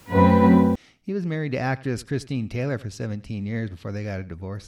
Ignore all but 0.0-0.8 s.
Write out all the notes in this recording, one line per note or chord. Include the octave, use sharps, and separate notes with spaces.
F#2 F#3 A3 C4 B4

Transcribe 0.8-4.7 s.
He was married to actress Christine Taylor for 17 years before they got a divorce.